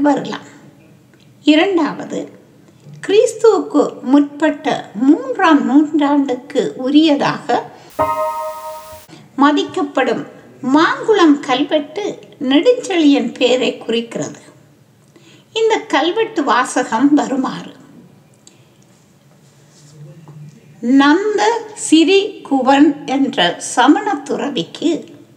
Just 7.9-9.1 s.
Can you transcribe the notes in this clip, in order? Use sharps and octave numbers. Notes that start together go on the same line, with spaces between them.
D#5 A#5 C6